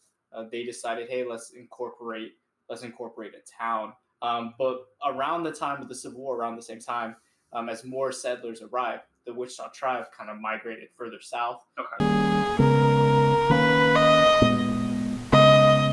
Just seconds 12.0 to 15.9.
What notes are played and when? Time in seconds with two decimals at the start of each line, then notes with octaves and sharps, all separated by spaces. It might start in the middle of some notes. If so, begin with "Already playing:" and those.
Already playing: D#3 G3 A#3 C#4 G#4
12.59 C#3 G#3 B3 A#4
13.49 D#3 A#3 C#4 B4
13.96 D#5
14.42 A#2 G#3 B3
15.32 C#3 G#3 B3 D#5